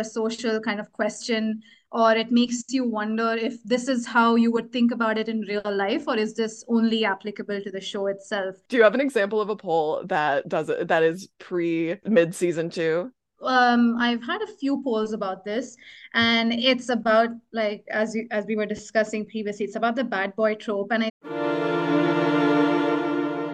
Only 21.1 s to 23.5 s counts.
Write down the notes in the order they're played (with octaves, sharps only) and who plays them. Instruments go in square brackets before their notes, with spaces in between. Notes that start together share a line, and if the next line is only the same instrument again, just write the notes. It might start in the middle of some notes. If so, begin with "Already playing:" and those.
[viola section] D3 E3 D4 F4 A#4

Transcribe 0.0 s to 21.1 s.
a social kind of question or it makes you wonder if this is how you would think about it in real life or is this only applicable to the show itself? Do you have an example of a poll that does it that is pre mid season 2 um i've had a few polls about this and it's about like as you as we were discussing previously it's about the bad boy trope and i